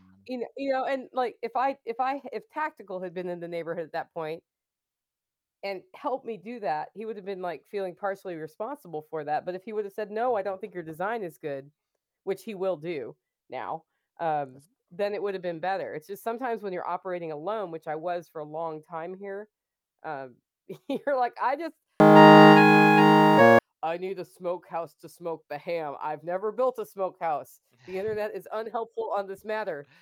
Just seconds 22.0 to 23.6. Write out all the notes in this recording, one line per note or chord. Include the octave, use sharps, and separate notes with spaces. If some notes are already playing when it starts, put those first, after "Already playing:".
Already playing: D#3 G#3
A#5
G#5
A#5
A#2 A#3 C#5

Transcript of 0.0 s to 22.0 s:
You know, you know, and like if I if I if tactical had been in the neighborhood at that point and help me do that, he would have been like feeling partially responsible for that. But if he would have said, no, I don't think your design is good, which he will do now, um, then it would have been better. It's just sometimes when you're operating alone, which I was for a long time here, um, you're like, I just,